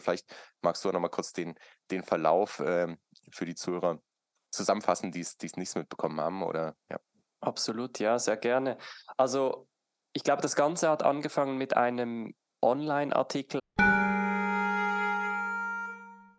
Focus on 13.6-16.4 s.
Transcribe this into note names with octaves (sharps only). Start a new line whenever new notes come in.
G3 G#4 A#4 G#5 F#6 D7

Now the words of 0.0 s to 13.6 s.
vielleicht magst du auch nochmal kurz den, den Verlauf ähm, für die Zuhörer zusammenfassen, die es nichts mitbekommen haben oder ja. Absolut, ja, sehr gerne. Also ich glaube, das Ganze hat angefangen mit einem Online-Artikel